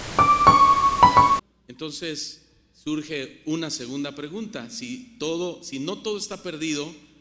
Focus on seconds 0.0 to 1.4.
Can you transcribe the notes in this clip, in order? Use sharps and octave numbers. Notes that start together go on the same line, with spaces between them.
D6
C#6
B5
C#6